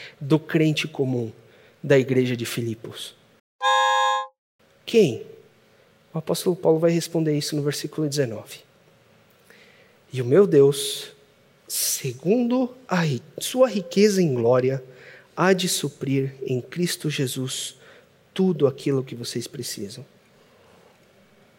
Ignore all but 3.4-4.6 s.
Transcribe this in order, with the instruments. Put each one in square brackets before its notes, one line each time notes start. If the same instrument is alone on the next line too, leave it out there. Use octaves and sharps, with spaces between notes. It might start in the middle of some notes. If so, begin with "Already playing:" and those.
[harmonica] C5 G#5 A#5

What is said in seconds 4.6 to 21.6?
Quem? O apóstolo Paulo vai responder isso no versículo 19. E o meu Deus, segundo a sua riqueza em glória, há de suprir em Cristo Jesus tudo aquilo que vocês precisam.